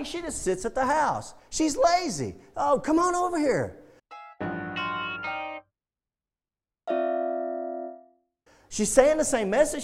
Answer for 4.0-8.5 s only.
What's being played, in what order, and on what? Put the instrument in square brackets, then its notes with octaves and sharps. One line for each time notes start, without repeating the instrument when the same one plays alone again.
[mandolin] E5 F5 G#5
[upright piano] A1 G2 F3 [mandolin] A#4 F#6 [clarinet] F#5
[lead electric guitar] F#4 [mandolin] C6 G6 [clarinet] F6
[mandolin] C4 D5 G5 [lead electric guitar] D#4
[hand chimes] C4 F4 D5 E5 F5